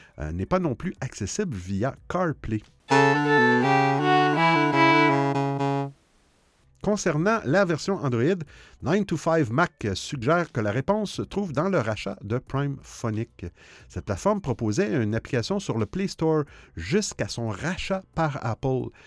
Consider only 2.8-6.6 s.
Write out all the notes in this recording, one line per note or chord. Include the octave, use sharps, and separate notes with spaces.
C#3 A4
D3
A4
B2
C#3 G4
D3 F#4
E3 E4
D3
C#3 E4
D3
C#3
C#3
C#3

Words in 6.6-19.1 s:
Concernant la version Android, 9to5 Mac suggère que la réponse se trouve dans le rachat de Prime Phonic. Cette plateforme proposait une application sur le Play Store jusqu'à son rachat par Apple.